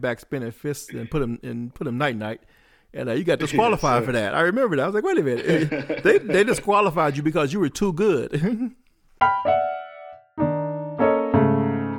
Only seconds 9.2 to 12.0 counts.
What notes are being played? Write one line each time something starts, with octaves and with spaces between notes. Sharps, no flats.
G5 B5 F6
D5 E5 F#5
D#3 D4 D#4
A#3 C#4 A4 C#5 D#5
G#2 C#3 A3